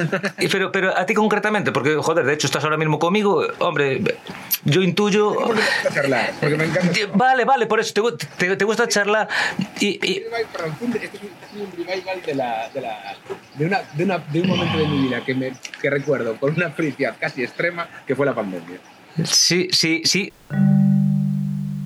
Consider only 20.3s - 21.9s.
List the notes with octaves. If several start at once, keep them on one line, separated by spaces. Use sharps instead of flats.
D3 G3